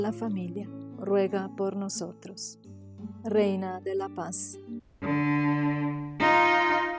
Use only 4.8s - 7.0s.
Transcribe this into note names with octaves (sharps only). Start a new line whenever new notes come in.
D3
D#4 F4